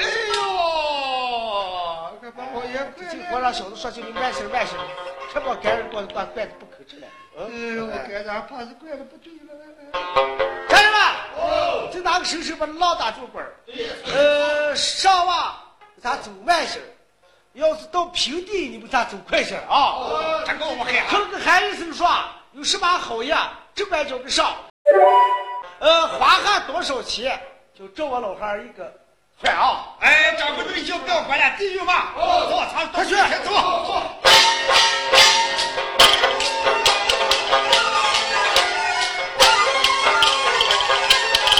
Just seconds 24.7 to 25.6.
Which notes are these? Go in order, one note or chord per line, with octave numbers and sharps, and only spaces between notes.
D5
G4
F#5
B5